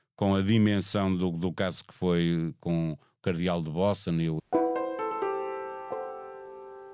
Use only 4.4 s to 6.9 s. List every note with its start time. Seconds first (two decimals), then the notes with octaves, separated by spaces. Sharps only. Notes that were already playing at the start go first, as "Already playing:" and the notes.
4.53 E4 B4 F#5
4.76 C5
4.99 A4
5.11 A4
5.22 G4
5.91 A4 C5 F#5